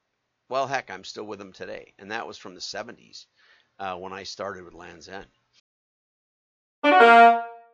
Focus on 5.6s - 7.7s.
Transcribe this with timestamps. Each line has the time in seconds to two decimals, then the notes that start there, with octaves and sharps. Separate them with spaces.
6.84 D4
6.92 F#4
6.99 A#3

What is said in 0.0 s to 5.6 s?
well, heck, I'm still with them today. And that was from the 70s uh, when I started with Lands' End.